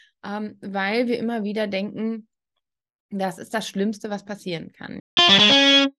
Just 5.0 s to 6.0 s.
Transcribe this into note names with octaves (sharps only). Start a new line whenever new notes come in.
F4
G3
G#3
C#4